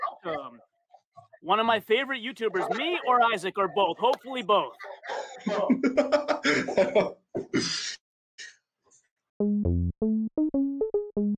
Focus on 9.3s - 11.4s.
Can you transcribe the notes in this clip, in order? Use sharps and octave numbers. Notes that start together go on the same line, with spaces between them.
G#3
F2
A3
D#4
C#4
A4
G#4
G#3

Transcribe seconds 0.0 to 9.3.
Welcome. One of my favorite YouTubers, me or Isaac or both. Hopefully both.